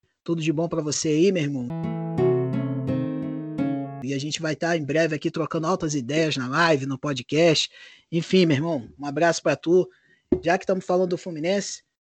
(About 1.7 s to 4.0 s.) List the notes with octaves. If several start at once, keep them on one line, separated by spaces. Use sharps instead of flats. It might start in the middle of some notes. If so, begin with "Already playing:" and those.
Already playing: E3
A3
C3 F#4
A3 C#4
D#3 C4
A3
C#3 C#4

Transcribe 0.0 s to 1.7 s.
Tudo de bom para você aí, meu irmão.